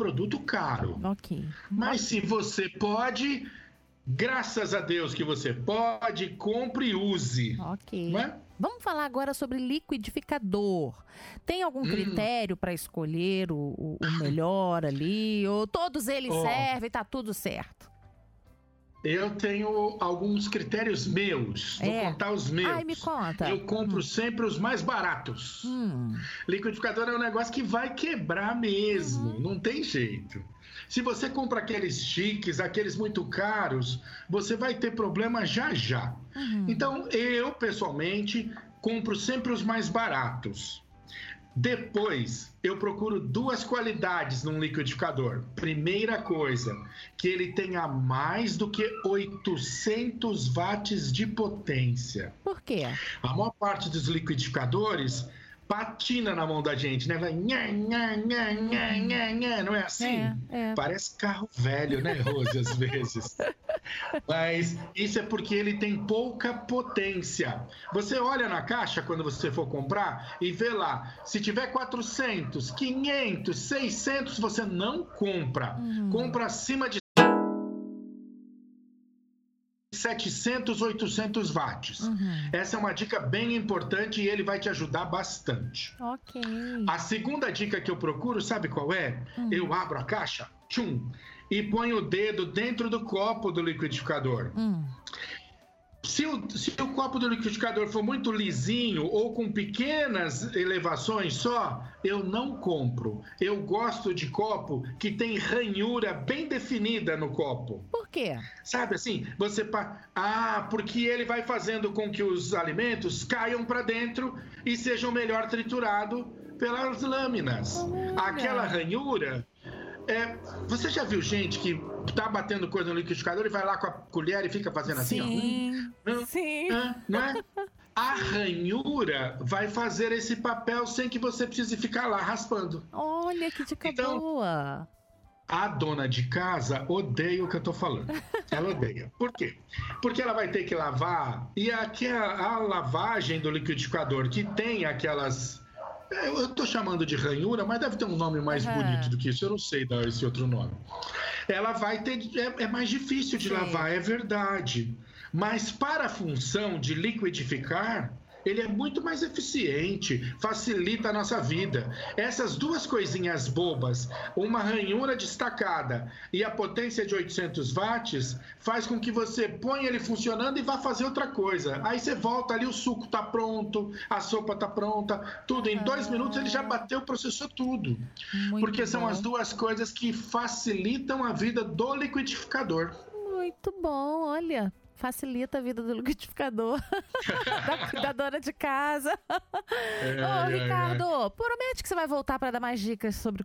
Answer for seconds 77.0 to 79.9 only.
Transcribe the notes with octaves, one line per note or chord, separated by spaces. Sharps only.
G#3 B3 D4 E4